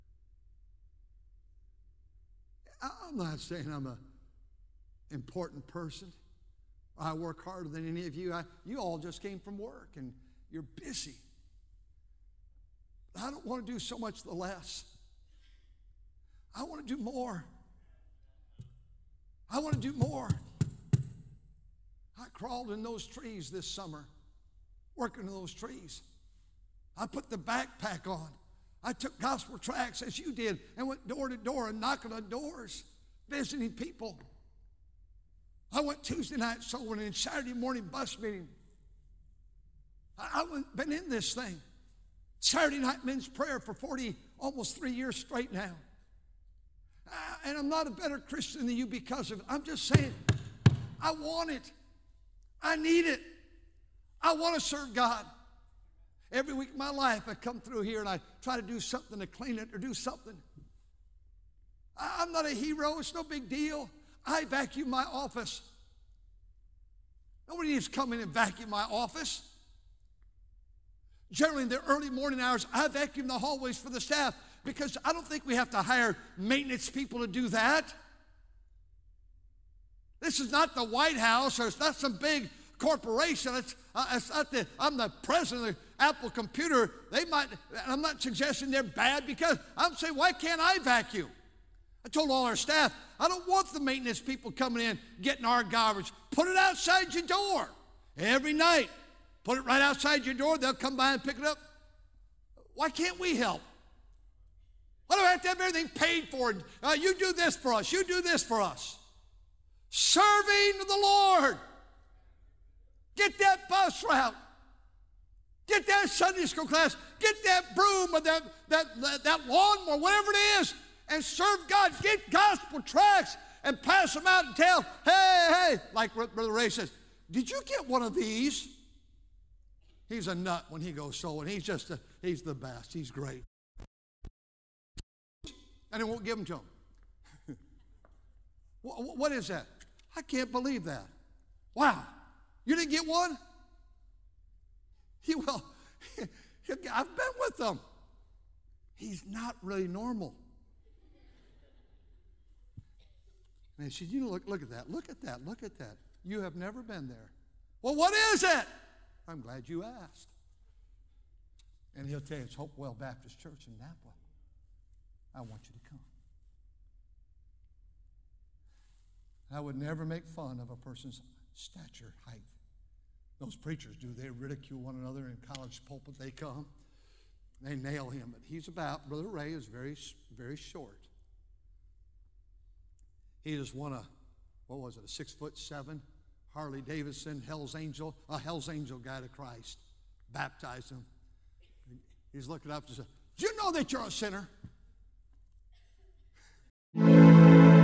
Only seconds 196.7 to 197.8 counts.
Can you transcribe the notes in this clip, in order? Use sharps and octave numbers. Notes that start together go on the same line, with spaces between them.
E3 A3 C#4 A4 B4 C5